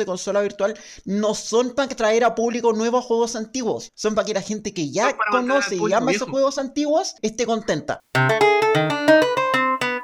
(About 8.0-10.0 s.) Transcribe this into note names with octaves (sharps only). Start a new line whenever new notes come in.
C3
A3
G#4
A4
D#3
D4
D#4
B4
C5
C4
B3